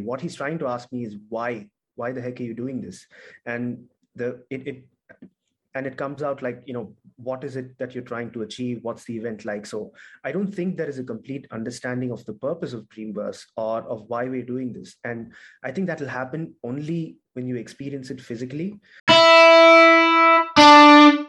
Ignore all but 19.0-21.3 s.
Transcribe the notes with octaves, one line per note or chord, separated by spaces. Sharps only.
E4
D4